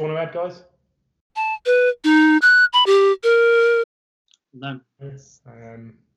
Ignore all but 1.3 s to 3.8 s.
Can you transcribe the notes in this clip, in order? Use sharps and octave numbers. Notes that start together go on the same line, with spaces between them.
A5
B4
D#4
F#6
B5
G4
A#4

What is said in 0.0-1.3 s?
want to add, guys?